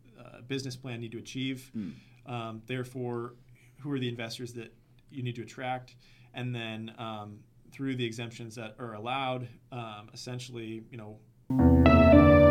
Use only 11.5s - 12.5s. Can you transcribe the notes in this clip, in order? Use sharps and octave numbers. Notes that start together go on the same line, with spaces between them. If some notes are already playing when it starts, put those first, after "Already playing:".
Already playing: C3
E2
F#1 E5
D3 D5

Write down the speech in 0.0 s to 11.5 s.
uh, business plan need to achieve? Um, therefore, who are the investors that you need to attract? And then um, through the exemptions that are allowed, um, essentially, you know,